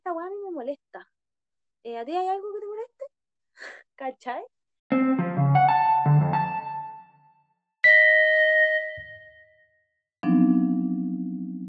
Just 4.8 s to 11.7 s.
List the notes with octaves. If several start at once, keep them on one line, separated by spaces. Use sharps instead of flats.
C4
F3
C#3
F#5
A5
D3
F2
A5
D#5 B6
F3 F#3 B3 C4 D4 D#4